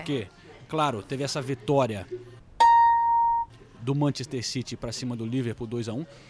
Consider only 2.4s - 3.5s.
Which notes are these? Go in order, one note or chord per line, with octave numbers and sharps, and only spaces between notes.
A#5